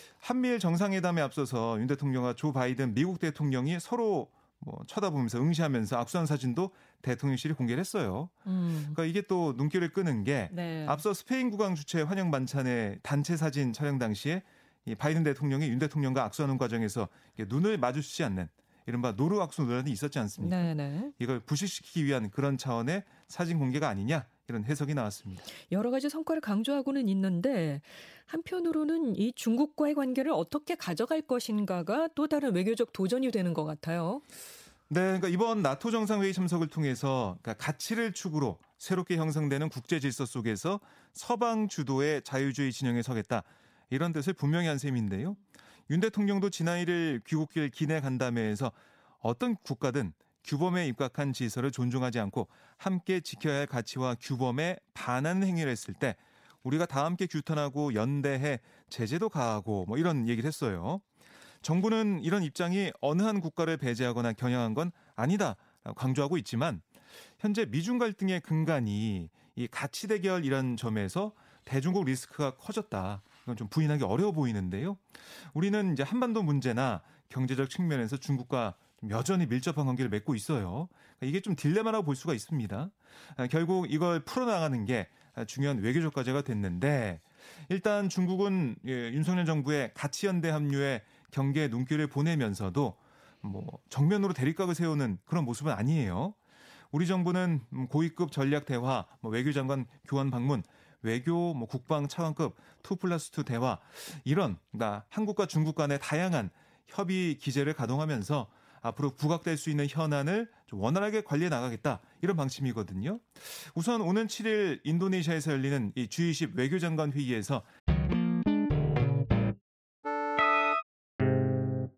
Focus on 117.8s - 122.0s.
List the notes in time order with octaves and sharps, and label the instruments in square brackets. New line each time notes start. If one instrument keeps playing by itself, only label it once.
[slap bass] C#2 D#3 F#3
F3 G3 A#3
G#3 D4
E1 D2 D3
A#2 C#3
A1 A2 C#3 G3
[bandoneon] D4 A4
[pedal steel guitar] E5 [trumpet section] D#6
[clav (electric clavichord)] G#2 C3